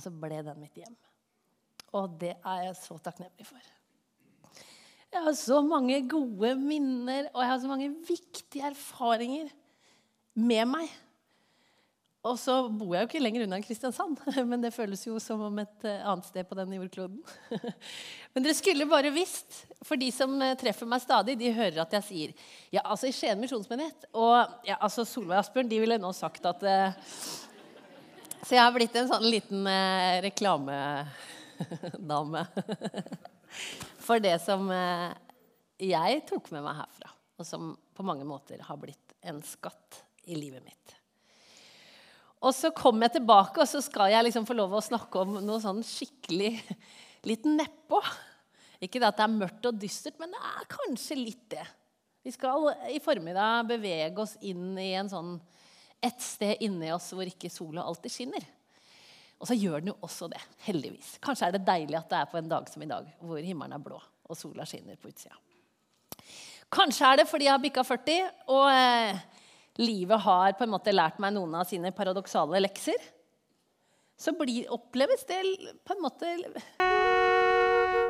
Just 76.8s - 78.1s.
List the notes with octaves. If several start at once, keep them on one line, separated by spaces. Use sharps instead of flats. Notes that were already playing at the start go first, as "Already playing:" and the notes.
Already playing: F#4
G#4
A#4
A#4